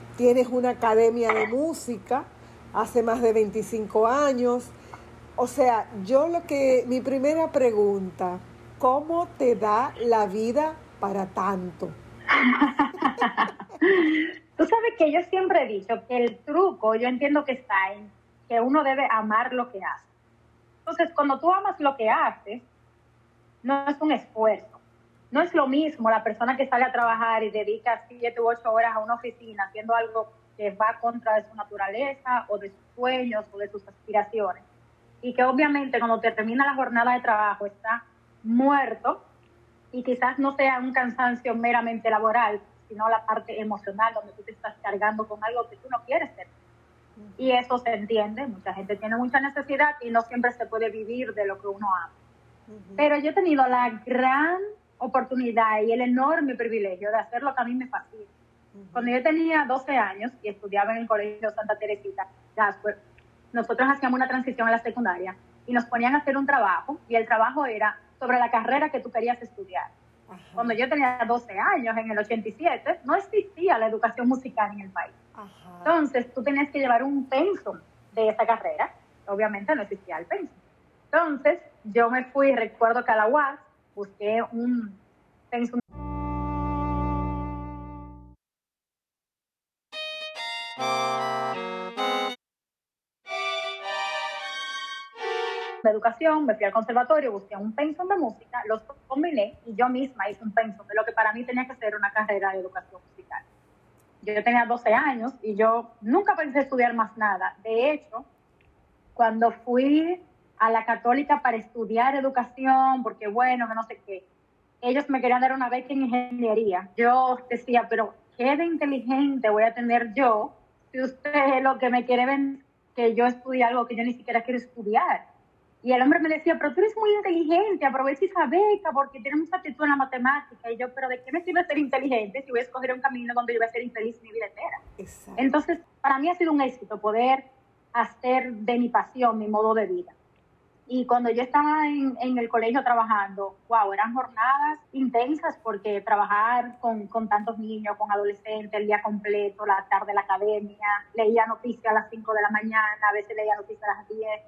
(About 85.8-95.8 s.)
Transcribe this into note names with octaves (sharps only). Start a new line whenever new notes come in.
B1 D4
D#5
F5 A#5
C3 A#3 C4 C5 D6
B5
F#3 A#3
G#3 B3 C4 G#4 F#5
G4 E5 F#5 D6
D5 D#5 G5 A#5 B5 D6
C#6 G6 A#6
F#4 G4 A4 A#4